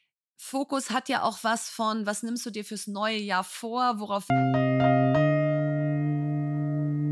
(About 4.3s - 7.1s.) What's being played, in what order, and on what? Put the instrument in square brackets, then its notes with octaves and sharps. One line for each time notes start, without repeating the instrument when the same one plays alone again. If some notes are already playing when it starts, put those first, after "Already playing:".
Already playing: [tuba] C3 [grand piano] F5
[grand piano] D#5
F5
D#5
[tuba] D3 [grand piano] D#5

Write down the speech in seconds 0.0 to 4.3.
Fokus hat ja auch was von, was nimmst du dir fürs neue Jahr vor, worauf